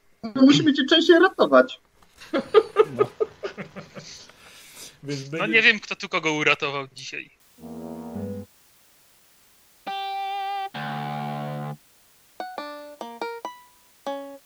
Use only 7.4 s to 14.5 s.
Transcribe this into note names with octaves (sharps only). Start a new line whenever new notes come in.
E2 A#3
G2 G#3 B3
G4
D2
F#5
D4
A#3
A#4
B5
C#4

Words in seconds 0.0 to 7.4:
No musimy cię częściej ratować. Więc No nie wiem, kto tu kogo uratował dzisiaj.